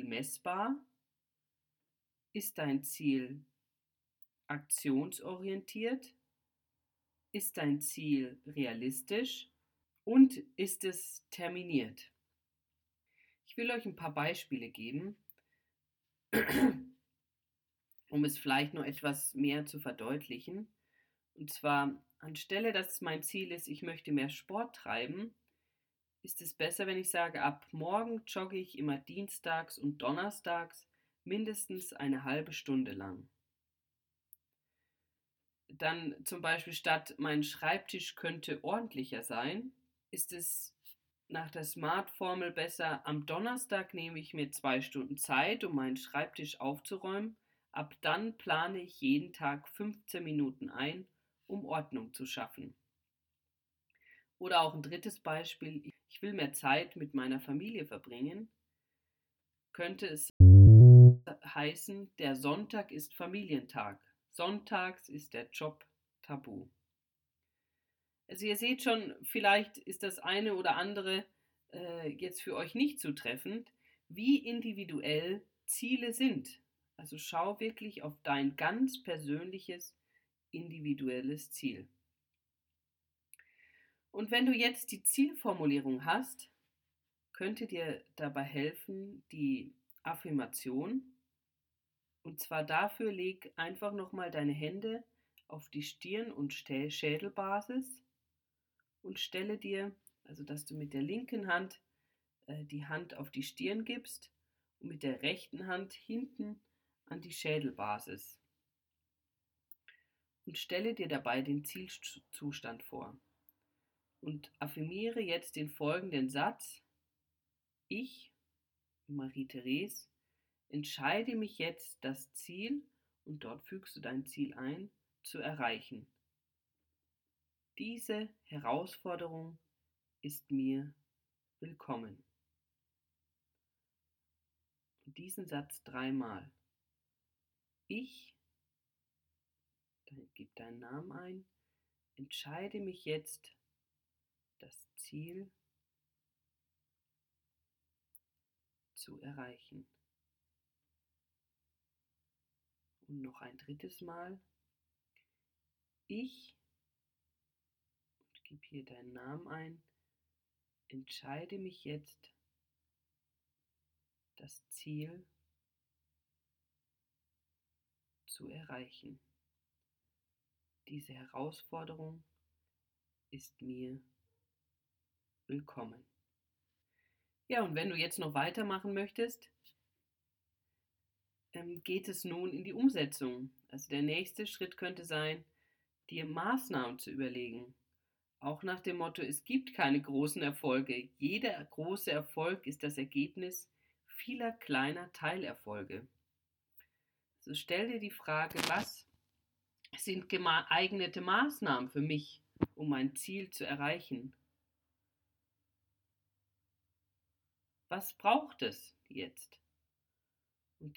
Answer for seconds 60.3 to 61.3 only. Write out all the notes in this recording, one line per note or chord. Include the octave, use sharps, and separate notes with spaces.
F#2
G2
A2
B2